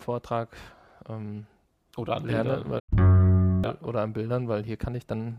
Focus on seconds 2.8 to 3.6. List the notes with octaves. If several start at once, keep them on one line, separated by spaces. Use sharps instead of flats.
G#2
F#2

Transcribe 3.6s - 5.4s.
ja. oder an Bildern, weil hier kann ich dann